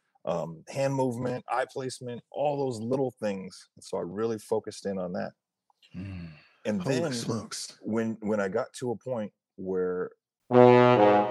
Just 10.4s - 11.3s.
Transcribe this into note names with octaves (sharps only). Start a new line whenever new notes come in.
B2
G#2